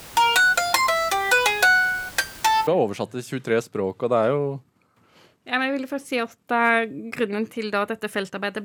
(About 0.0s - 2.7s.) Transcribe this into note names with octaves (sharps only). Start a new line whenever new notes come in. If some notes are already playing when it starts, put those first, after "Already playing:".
A#4
F#5
F5
C6
E5
G4
B4
G#4
F#5
G6
A4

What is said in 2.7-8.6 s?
har oversatt til 23 språk, og det er jo Ja, men jeg ville først si at uh, Grunnen til da at dette feltarbeidet